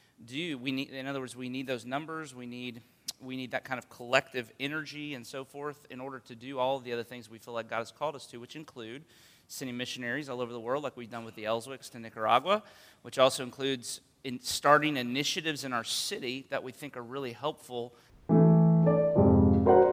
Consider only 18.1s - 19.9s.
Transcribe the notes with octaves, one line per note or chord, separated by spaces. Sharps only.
E3 A3
A4 D5
F2 G#2 C3 F3 G#3
F#4 A#4 C5 D5 F#5